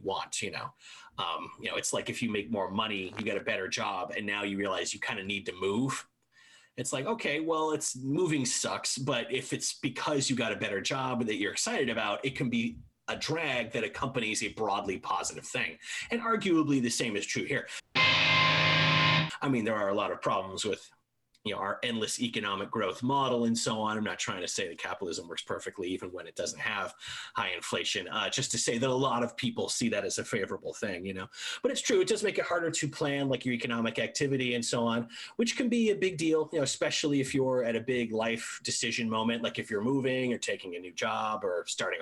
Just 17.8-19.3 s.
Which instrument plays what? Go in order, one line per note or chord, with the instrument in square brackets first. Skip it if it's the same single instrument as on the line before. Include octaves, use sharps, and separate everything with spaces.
[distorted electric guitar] D#2 C5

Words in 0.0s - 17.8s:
want you know um, you know it's like if you make more money you get a better job and now you realize you kind of need to move. It's like okay well it's moving sucks but if it's because you got a better job that you're excited about it can be a drag that accompanies a broadly positive thing. And arguably the same is true here.